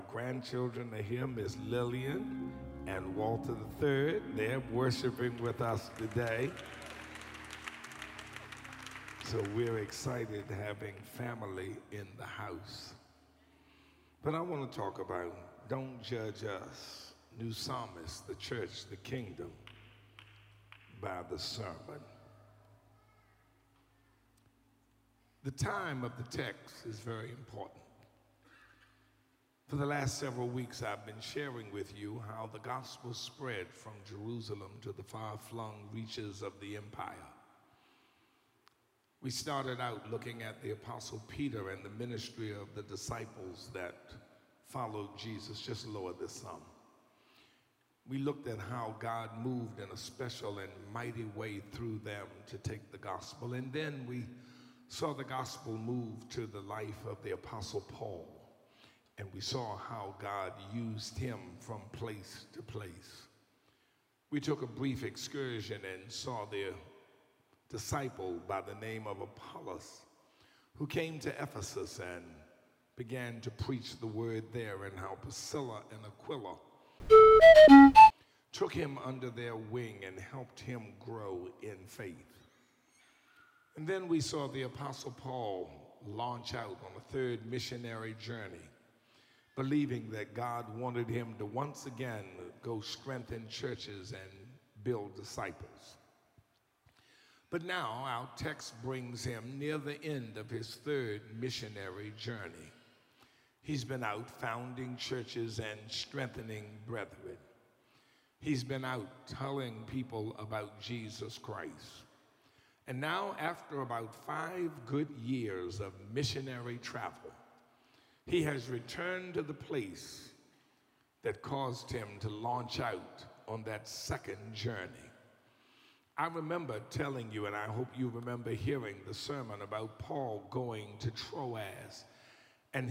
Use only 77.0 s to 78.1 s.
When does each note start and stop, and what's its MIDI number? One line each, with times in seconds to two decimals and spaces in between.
77.10 77.38 69
77.41 77.52 76
77.55 77.65 75
77.69 77.85 61
77.96 78.04 81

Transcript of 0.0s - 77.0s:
grandchildren are here, Miss Lillian and Walter III. They're worshiping with us today. So we're excited having family in the house. But I want to talk about don't judge us, new psalmist, the church, the kingdom, by the sermon. The time of the text is very important. For the last several weeks, I've been sharing with you how the gospel spread from Jerusalem to the far flung reaches of the empire. We started out looking at the Apostle Peter and the ministry of the disciples that followed Jesus. Just lower this some. We looked at how God moved in a special and mighty way through them to take the gospel. And then we saw the gospel move to the life of the Apostle Paul. And we saw how God used him from place to place. We took a brief excursion and saw the disciple by the name of Apollos, who came to Ephesus and began to preach the word there, and how Priscilla and Aquila